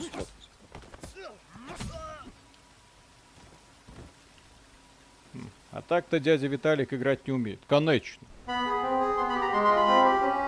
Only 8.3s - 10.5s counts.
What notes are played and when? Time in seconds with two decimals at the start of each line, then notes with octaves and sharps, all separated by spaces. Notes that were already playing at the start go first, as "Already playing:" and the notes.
8.48 B3 B5
8.66 G#4
8.82 C4
9.00 G#4
9.17 B3 C6
9.29 B5
9.35 G4
9.42 A#5
9.53 G#3 C6
9.65 C6
9.70 F4
9.76 B5
9.88 C4
10.04 G4
10.22 C#4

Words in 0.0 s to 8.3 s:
смотрите. А так-то дядя Виталик играть не умеет. Конечно,